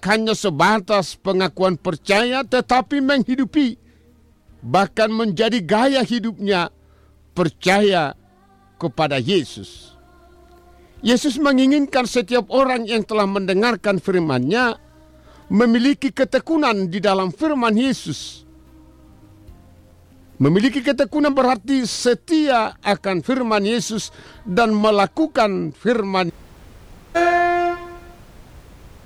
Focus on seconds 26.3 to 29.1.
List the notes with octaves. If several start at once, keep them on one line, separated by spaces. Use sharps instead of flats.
F4